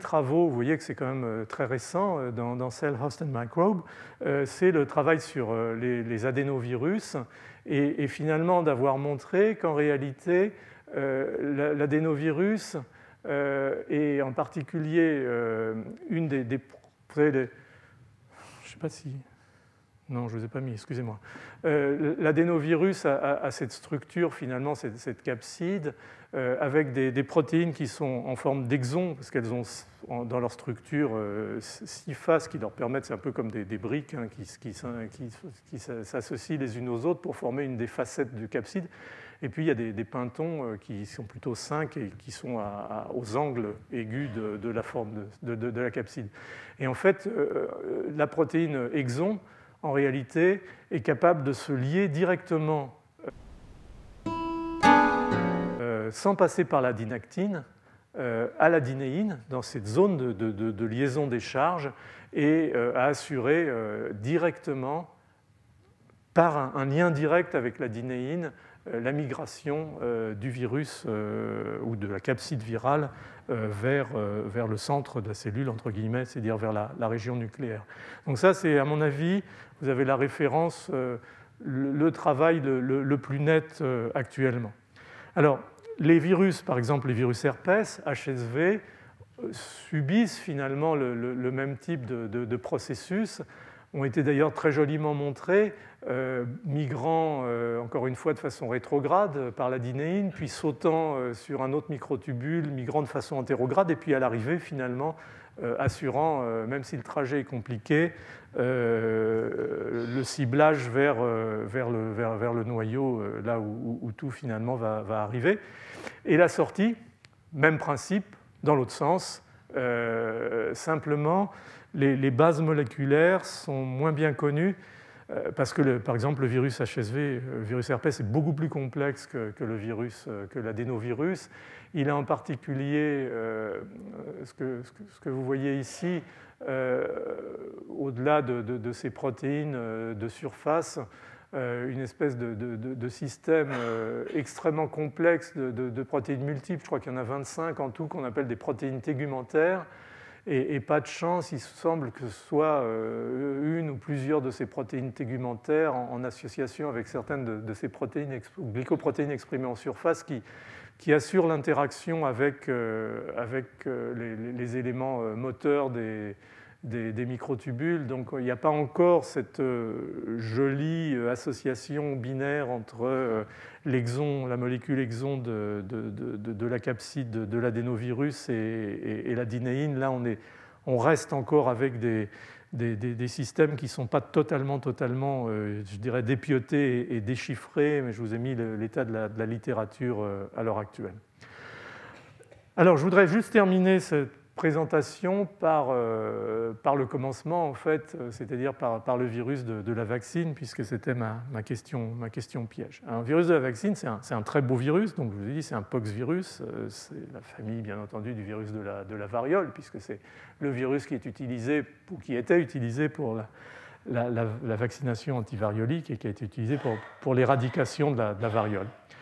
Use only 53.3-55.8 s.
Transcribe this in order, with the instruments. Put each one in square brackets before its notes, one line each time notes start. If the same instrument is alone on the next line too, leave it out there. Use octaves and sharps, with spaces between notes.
[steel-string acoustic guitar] E4
[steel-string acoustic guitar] A#3 G#5 [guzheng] B3 D4 G#4
[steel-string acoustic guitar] F3 C#4 F#4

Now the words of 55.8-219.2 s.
sans passer par la dynactine, à la dinéine, dans cette zone de, liaison des charges, et à assurer directement, par un, lien direct avec la dinéine, euh, la migration euh, du virus euh, ou de la capside virale vers, vers le centre de la cellule, entre guillemets, c'est-à-dire vers la, région nucléaire. Donc ça, c'est à mon avis, vous avez la référence, le, travail le, plus net actuellement. Alors, les virus, par exemple les virus herpès, HSV, subissent finalement le, même type de processus ont été d'ailleurs très joliment montrés, euh, migrant euh, encore une fois de façon rétrograde par la dinéine, puis sautant euh, sur un autre microtubule, migrant de façon antérograde, et puis à l'arrivée finalement assurant, même si le trajet est compliqué, le ciblage vers, vers, le, vers, le, noyau, là où, tout finalement va, va, arriver. Et la sortie, même principe, dans l'autre sens, simplement les, bases moléculaires sont moins bien connues euh, parce que, par exemple, le virus HSV, euh, le virus herpès, est beaucoup plus complexe que, le virus, euh, que l'adénovirus. Il a en particulier, ce, que, vous voyez ici, au-delà de, ces protéines de surface, une espèce de, système extrêmement complexe de, protéines multiples. Je crois qu'il y en a 25 en tout qu'on appelle des protéines tégumentaires Et, pas de chance, il semble que ce soit une ou plusieurs de ces protéines tégumentaires en, association avec certaines de, ces protéines, glycoprotéines exprimées en surface qui, assurent l'interaction avec, avec les, éléments moteurs des, des, microtubules. Donc il n'y a pas encore cette euh, jolie euh, association binaire entre euh, l'exon, la molécule exon de, la capside de, l'adénovirus et, la dinéine. Là, on, est, on reste encore avec des, des, systèmes qui ne sont pas totalement, totalement, je dirais, dépiotés et, déchiffrés, mais je vous ai mis l'état de, la, littérature à l'heure actuelle. Alors, je voudrais juste terminer cette présentation par, euh, par le commencement, en fait, euh, c'est-à-dire par, par, le virus de, la vaccine, puisque c'était ma, ma, question, ma question piège. Un virus de la vaccine, c'est un, un, très beau virus, donc je vous ai dit, c'est un poxvirus, euh, c'est la famille, bien entendu, du virus de la, de la variole, puisque c'est le virus qui est utilisé, ou qui était utilisé pour la, la, vaccination antivariolique et qui a été utilisé pour, pour l'éradication de, la, variole.